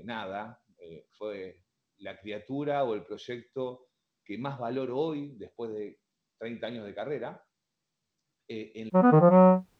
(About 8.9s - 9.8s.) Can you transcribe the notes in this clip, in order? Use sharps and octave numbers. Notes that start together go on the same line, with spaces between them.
F#3
B3
D#3
F3
F#3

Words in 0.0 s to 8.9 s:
nada, eh, fue la criatura o el proyecto que más valoro hoy, después de 30 años de carrera, eh, en